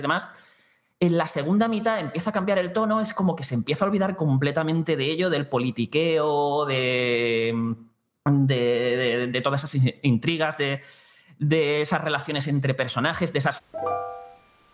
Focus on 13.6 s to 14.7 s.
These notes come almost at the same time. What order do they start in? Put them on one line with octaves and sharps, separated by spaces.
E5 G5 B4 D6 F5